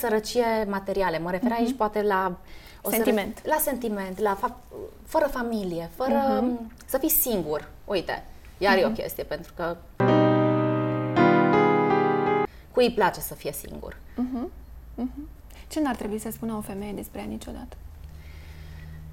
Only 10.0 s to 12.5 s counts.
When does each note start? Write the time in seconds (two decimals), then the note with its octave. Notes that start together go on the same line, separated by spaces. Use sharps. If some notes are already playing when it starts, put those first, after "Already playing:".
Already playing: B2 G3 C4 G4
10.08 D#4
11.16 D#3 G3 B3 F4
11.53 G#4
11.90 G4
12.26 G#4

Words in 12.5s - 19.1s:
cui îi place să fie singur. Uh-huh. Uh-huh. Ce n-ar trebui să spună o femeie despre ea niciodată?